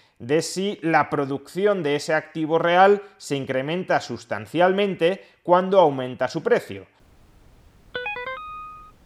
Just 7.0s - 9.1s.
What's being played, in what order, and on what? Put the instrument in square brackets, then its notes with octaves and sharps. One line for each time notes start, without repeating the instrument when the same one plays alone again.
[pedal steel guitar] B4
G#5
B4
C5
D#6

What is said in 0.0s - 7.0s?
De si la producción de ese activo real se incrementa sustancialmente cuando aumenta su precio.